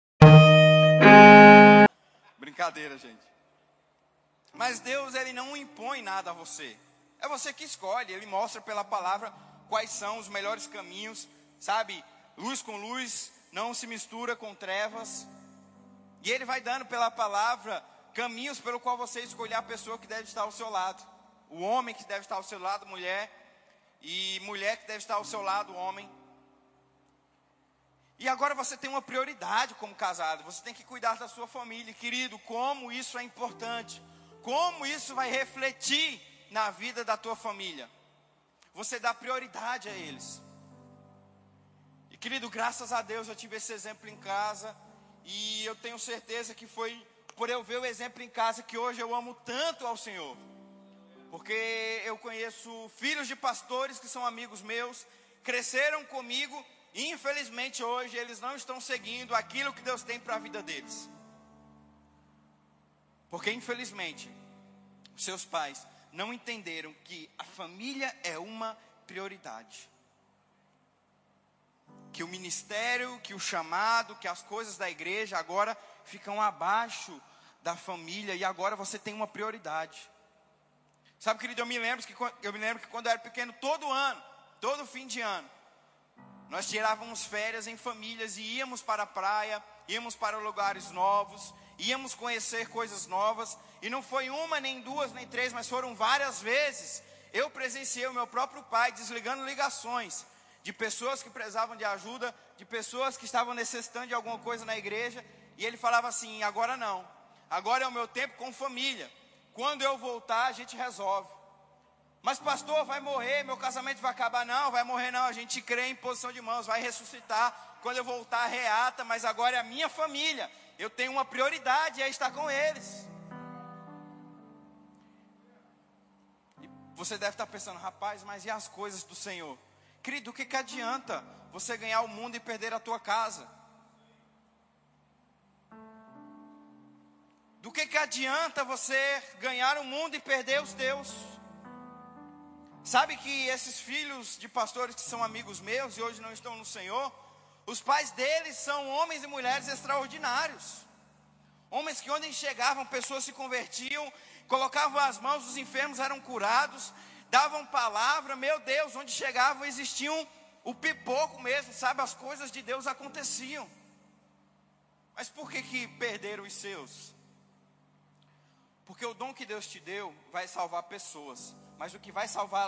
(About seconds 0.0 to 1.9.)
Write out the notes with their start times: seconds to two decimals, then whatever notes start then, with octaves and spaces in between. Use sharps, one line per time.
0.22 D#3 D#5
1.00 G#3 C4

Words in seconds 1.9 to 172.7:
Brincadeira, gente. Mas Deus, Ele não impõe nada a você. É você que escolhe. Ele mostra pela palavra quais são os melhores caminhos. Sabe? Luz com luz não se mistura com trevas. E Ele vai dando pela palavra caminhos pelo qual você escolher a pessoa que deve estar ao seu lado o homem que deve estar ao seu lado, mulher, e mulher que deve estar ao seu lado, homem. E agora você tem uma prioridade como casado, você tem que cuidar da sua família, querido, como isso é importante, como isso vai refletir na vida da tua família. Você dá prioridade a eles. E querido, graças a Deus eu tive esse exemplo em casa, e eu tenho certeza que foi por eu ver o exemplo em casa que hoje eu amo tanto ao Senhor. Porque eu conheço filhos de pastores que são amigos meus, cresceram comigo e infelizmente hoje eles não estão seguindo aquilo que Deus tem para a vida deles. Porque infelizmente seus pais não entenderam que a família é uma prioridade. Que o ministério, que o chamado, que as coisas da igreja agora ficam abaixo da família e agora você tem uma prioridade. Sabe, querido, eu me lembro que eu me lembro que quando eu era pequeno, todo ano, todo fim de ano, nós tirávamos férias em famílias e íamos para a praia, íamos para lugares novos, íamos conhecer coisas novas, e não foi uma, nem duas, nem três, mas foram várias vezes. Eu presenciei o meu próprio pai desligando ligações de pessoas que precisavam de ajuda, de pessoas que estavam necessitando de alguma coisa na igreja, e ele falava assim: agora não, agora é o meu tempo com família. Quando eu voltar, a gente resolve. Mas, pastor, vai morrer, meu casamento vai acabar. Não, vai morrer não. A gente crê em posição de mãos, vai ressuscitar. Quando eu voltar, reata. Mas agora é a minha família. Eu tenho uma prioridade, é estar com eles. E você deve estar pensando, rapaz, mas e as coisas do Senhor? Querido, o que, que adianta você ganhar o mundo e perder a tua casa? Do que, que adianta você ganhar o mundo e perder os teus? Sabe que esses filhos de pastores que são amigos meus e hoje não estão no Senhor, os pais deles são homens e mulheres extraordinários. Homens que onde chegavam, pessoas se convertiam, colocavam as mãos, os enfermos eram curados, davam palavra, meu Deus, onde chegavam existiam o pipoco mesmo, sabe? As coisas de Deus aconteciam. Mas por que que perderam os seus? Porque o dom que Deus te deu vai salvar pessoas, mas o que vai salvar